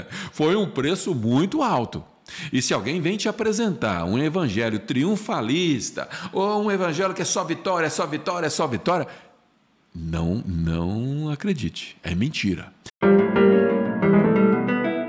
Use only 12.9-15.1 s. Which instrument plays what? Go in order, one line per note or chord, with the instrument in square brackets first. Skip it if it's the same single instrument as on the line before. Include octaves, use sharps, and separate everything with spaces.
[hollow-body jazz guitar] F3 [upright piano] G3
[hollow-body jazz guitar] A2
[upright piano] G3 [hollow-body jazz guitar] A#3
[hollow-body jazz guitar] C#4
A2
B1
[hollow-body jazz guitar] E3 [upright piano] G3
[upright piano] G#3
[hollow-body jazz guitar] B1 [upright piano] A3
[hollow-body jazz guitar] G3
B2
B3
E4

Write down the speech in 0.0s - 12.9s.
foi um preço muito alto. E se alguém vem te apresentar um evangelho triunfalista, ou um evangelho que é só vitória, é só vitória, é só vitória, não, não acredite. É mentira.